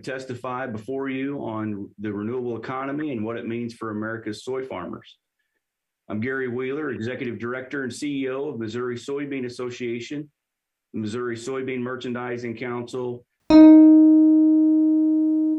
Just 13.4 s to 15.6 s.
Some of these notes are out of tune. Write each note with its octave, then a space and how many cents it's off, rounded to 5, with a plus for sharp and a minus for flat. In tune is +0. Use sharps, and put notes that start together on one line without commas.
D#4 +5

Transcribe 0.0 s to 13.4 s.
testify before you on the renewable economy and what it means for America's soy farmers. I'm Gary Wheeler, Executive Director and CEO of Missouri Soybean Association, Missouri Soybean Merchandising Council,